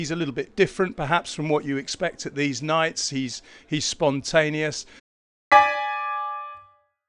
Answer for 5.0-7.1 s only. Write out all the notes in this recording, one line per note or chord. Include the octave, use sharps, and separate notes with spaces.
D5 G#5 D6 B6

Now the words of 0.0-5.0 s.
He's a little bit different, perhaps, from what you expect at these nights. He's he's spontaneous.